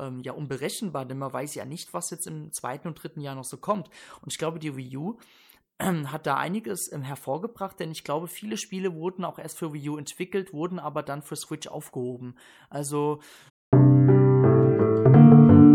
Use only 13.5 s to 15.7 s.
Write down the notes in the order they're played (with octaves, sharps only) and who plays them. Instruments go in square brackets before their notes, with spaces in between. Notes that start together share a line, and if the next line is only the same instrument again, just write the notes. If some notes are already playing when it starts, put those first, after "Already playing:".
[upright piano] G2 [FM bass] C3
[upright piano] G3
A2
A2
[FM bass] C3
[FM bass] D3 [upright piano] A#3
[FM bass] D3
[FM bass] G2 [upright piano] D3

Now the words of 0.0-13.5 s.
ähm, ja unberechenbar, denn man weiß ja nicht, was jetzt im zweiten und dritten Jahr noch so kommt. Und ich glaube, die Wii U hat da einiges ähm, hervorgebracht, denn ich glaube, viele Spiele wurden auch erst für Wii U entwickelt, wurden aber dann für Switch aufgehoben. Also